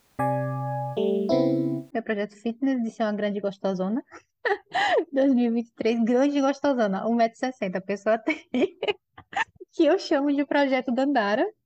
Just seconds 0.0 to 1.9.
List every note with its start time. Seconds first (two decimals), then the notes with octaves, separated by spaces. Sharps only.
0.19 C3 D5 G#5
0.97 G3 A3
1.29 C#3 B3 C4 E4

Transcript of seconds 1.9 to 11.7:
Meu projeto fitness de ser uma grande gostosona. 2023, grande gostosona, 1,60m. A pessoa tem. Que eu chamo de projeto Dandara.